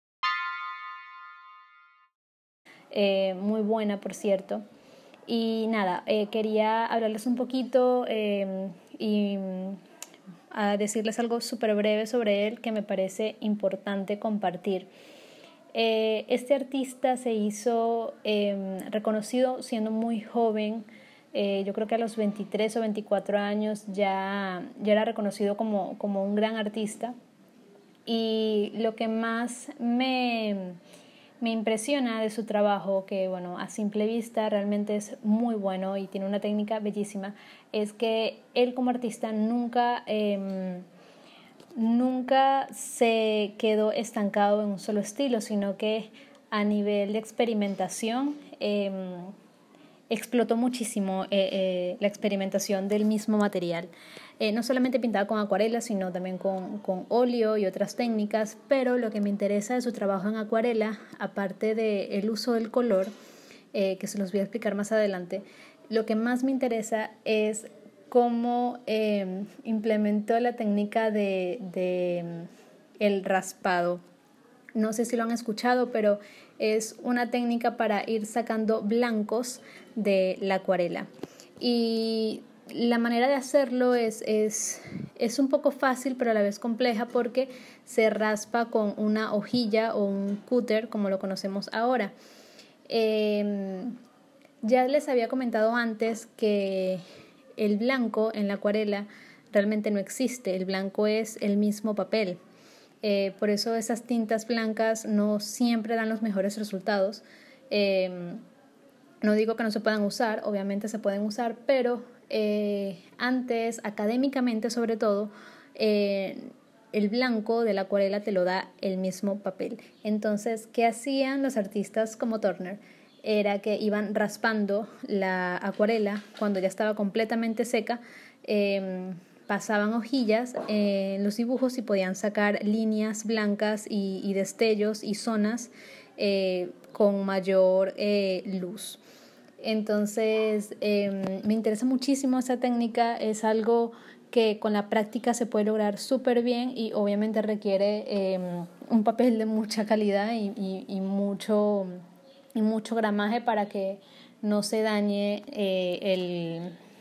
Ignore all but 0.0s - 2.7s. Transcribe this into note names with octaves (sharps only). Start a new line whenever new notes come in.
C6 D#6 F6 A6 B6 C#7